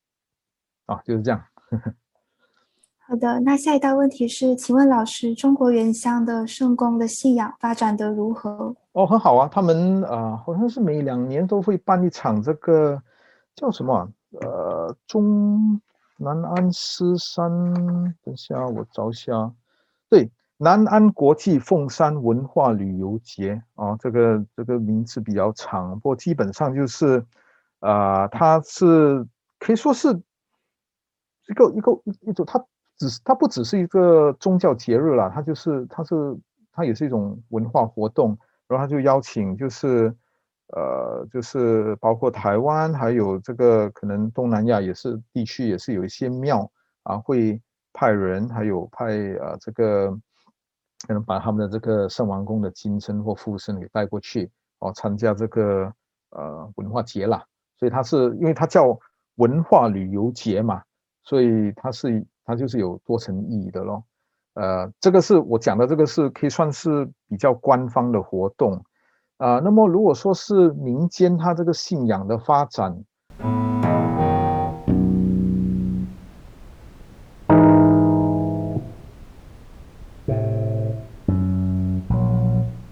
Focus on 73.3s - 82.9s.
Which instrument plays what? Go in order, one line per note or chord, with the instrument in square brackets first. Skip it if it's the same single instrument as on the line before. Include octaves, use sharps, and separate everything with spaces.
[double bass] A2 B3
[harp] E1
[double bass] F#2 [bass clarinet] D#3
[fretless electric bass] B1 F#2
[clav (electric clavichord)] G#2 E3 D#4 A#4
[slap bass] A2 C3
F#2
A#1 F#3